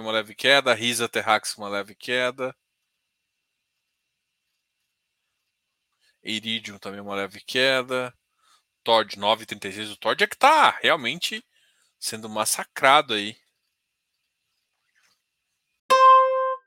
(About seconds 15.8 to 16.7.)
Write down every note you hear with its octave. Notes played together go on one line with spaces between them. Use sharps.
C5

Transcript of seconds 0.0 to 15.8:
uma leve queda. Risa Terrax uma leve queda. Iridium também uma leve queda. Tord 936. O Tord é que tá realmente sendo massacrado aí.